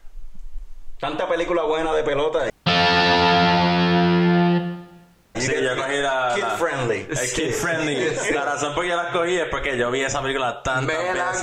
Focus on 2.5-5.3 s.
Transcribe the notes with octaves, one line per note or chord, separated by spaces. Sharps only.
F3 A4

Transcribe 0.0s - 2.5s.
Tanta película buena de pelota.